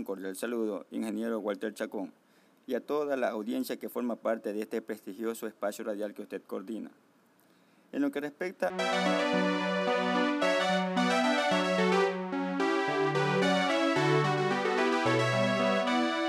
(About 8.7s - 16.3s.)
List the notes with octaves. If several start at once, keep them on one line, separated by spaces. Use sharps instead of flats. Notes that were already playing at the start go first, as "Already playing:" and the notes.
Already playing: F#3
B3 E5 G5
D5 F#5
D4 C#5 E5
B4 D5
F#3
F#3
B3
D4
F#3 C#5 E5
D5 F#5
F#3
B3 D5 F#5
E5 G5
D4 E5 G5
D5 F#5
F#3 C#5 E5
C#5 E5
F#3 F#4 A4
G4 B4
F#3
C#4
E4 G4
D3
F#3 G4 B4
C#4 D5 F#5
E4 C#5 E5
D3 F#4 A4
G3 F#4
F#4
B3 G4
F#4 A4
E4 G4 B4
G4 B4
B2 A4 C#5
C#5 E5
G3
B3
E4 D5 F#5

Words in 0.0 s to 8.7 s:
cordial saludo, ingeniero Walter Chacón, y a toda la audiencia que forma parte de este prestigioso espacio radial que usted coordina. En lo que respecta